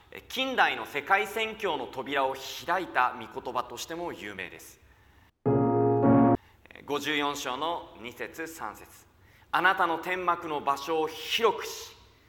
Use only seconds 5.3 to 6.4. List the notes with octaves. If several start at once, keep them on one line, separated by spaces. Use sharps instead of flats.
A#2 A#3 C#4 G#4
A#2 A#3 C#4